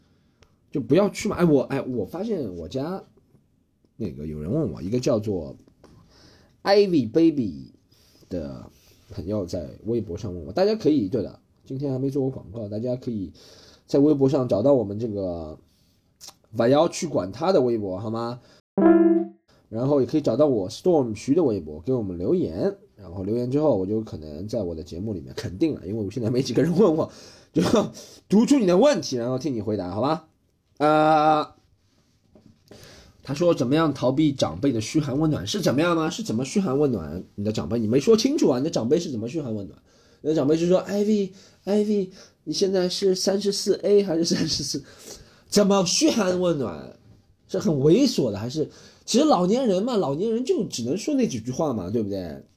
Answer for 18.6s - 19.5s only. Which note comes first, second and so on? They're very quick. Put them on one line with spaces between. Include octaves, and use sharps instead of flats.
G3 E4 F4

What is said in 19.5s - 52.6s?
然后也可以找到我 Storm 徐的微博，给我们留言。然后留言之后，我就可能在我的节目里面肯定了，因为我现在没几个人问我，就读出你的问题，然后替你回答，好吧？啊，他说怎么样逃避长辈的嘘寒问暖？是怎么样吗？是怎么嘘寒问暖你的长辈？你没说清楚啊！你的长辈是怎么嘘寒问暖？你的长辈是说，Ivy，Ivy。你现在是三十四 A 还是三十四？怎么嘘寒问暖？是很猥琐的，还是？其实老年人嘛，老年人就只能说那几句话嘛，对不对？